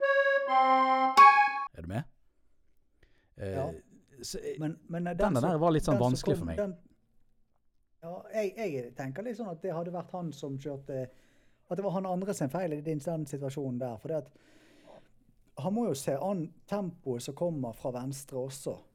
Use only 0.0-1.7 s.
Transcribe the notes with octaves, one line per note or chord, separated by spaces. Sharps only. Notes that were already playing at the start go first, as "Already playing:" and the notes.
C#5
C4 C6
G#5 C#6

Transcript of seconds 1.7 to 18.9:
Er du med? Eh, Ja. så, eh, Men, men den, Den der var litt sånn vanskelig kom- for meg. Den, ja, jeg, jeg tenker litt sånn at det hadde vært han som kjørte At det var han andre sin feil i den, situasjonen der. For det at han må jo se an tempoet som kommer fra venstre også.